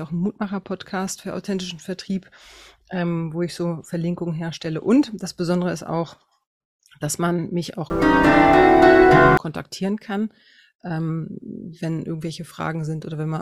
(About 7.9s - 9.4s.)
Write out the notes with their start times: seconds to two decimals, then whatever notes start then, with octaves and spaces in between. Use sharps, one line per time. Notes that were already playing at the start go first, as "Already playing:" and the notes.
Already playing: A2 E3 G3 C4
8.01 C#4 D#4
8.23 E3 A3 C4 D4 E4
8.53 E4 F#4
8.82 E4 F#4
9.11 C#3 E3 G#3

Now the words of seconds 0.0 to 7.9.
auch einen Mutmacher-Podcast für authentischen Vertrieb, ähm, wo ich so Verlinkungen herstelle. Und das Besondere ist auch, dass man mich auch